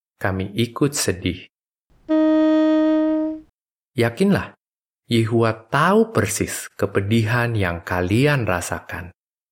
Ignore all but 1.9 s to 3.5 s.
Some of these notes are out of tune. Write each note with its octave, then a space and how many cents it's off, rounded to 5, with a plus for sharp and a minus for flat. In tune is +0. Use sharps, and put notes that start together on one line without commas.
D#4 +5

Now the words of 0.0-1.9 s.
kami ikut sedih.